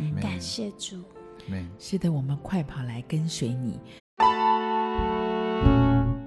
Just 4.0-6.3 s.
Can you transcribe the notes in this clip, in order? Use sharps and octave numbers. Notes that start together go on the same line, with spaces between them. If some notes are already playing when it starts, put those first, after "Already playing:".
A3 F#4 A5 B5
F#3
E1 A#2 C#4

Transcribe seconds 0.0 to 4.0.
感谢主。是的，我们快跑来跟随你，